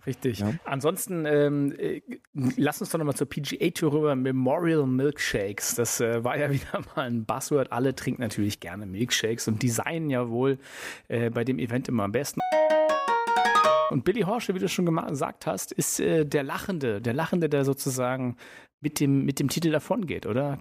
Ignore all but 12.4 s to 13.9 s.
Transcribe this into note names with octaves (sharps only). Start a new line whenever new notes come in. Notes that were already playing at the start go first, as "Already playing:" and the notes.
Already playing: F#5
D#4
D#4
C#5
A#4
A#4
F#5
A#4 G#5
D#6
D#5 C#6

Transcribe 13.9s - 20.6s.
Und Billy Horsche, wie du schon gesagt hast, ist äh, der Lachende, der Lachende, der sozusagen mit dem, mit dem Titel davongeht, oder?